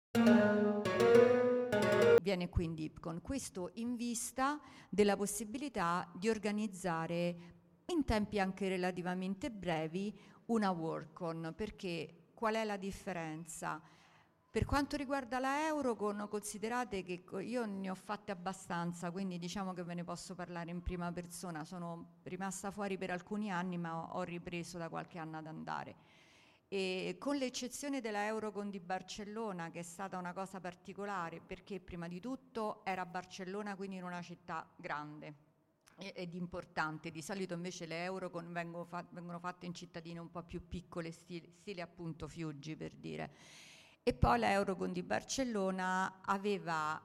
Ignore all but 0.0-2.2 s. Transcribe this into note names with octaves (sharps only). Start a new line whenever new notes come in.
A#3
G#3
F#3
A#3
B3
G#3
F#3
G#3
A#3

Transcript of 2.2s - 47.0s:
viene qui in Dipcon questo in vista della possibilità di organizzare in tempi anche relativamente brevi una work-on, perché qual è la differenza? Per quanto riguarda la Eurocon, considerate che io ne ho fatte abbastanza, quindi diciamo che ve ne posso parlare in prima persona. Sono rimasta fuori per alcuni anni, ma ho ripreso da qualche anno ad andare. E con l'eccezione della Eurocon di Barcellona, che è stata una cosa particolare, perché prima di tutto era Barcellona, quindi in una città grande, ed importante. Di solito invece le Eurocon vengono, fa- vengono fatte in cittadine un po' più piccole, stile, stile appunto Fiuggi per dire. E poi l'Eurocon di Barcellona aveva